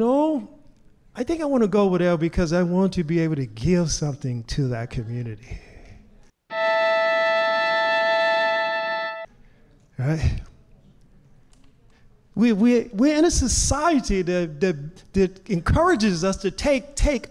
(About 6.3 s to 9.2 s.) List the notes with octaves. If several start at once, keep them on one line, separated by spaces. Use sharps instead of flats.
E5 A5